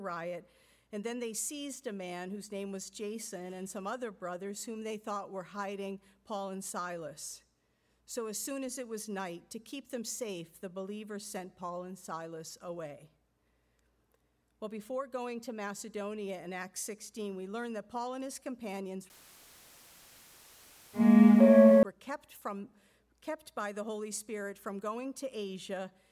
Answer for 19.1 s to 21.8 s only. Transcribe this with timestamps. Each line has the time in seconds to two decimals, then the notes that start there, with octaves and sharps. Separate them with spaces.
20.95 G#3 A#3
21.40 A3 C#5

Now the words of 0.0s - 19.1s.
riot. And then they seized a man whose name was Jason and some other brothers whom they thought were hiding Paul and Silas. So as soon as it was night, to keep them safe, the believers sent Paul and Silas away. Well, before going to Macedonia in Acts 16, we learn that Paul and his companions